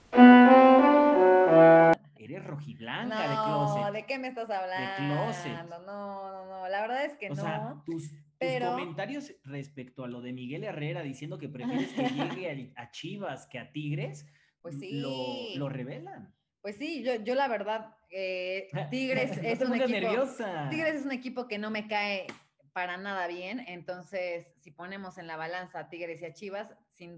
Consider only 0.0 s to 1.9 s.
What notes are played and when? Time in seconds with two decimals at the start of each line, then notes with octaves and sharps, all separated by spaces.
0.14 B3
0.49 C4
0.82 D4
1.16 F#3
1.49 E3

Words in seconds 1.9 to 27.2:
eres rojiblanca de no, closet. ¿de qué me estás hablando? closet. No, no, no, la verdad es que o no. sea, tus, comentarios respecto a lo de Miguel Herrera diciendo que prefieres que llegue a, Chivas que a Tigres, Pues lo, sí. lo revelan. Pues sí, yo, yo la verdad, eh, Tigres No es un equipo. nerviosa. Tigres es un equipo que no me cae para nada bien, entonces si ponemos en la balanza a Tigres y a Chivas, sin